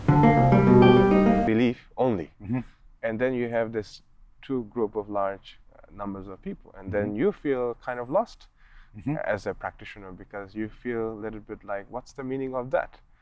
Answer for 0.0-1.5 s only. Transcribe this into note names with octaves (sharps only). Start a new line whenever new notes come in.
D3
A#3
C2
G3
B2
G4
G3
D#4
A#3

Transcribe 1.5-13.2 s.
belief only. And then you have this two group of large numbers of people, and Mm-hmm. then you feel kind of lost as a practitioner because you feel a little bit like, what's the meaning of that?